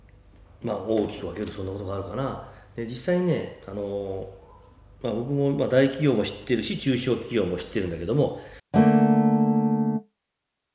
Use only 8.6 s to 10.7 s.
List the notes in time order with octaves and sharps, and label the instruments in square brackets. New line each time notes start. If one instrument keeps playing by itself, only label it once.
[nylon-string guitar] D3 A3 A#3